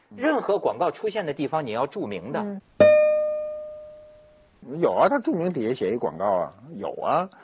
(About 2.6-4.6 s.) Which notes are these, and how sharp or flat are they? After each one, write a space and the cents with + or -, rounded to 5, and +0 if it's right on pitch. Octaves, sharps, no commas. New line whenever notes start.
D#5 -40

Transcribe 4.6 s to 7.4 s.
有啊，他注明底下写一广告啊，有啊。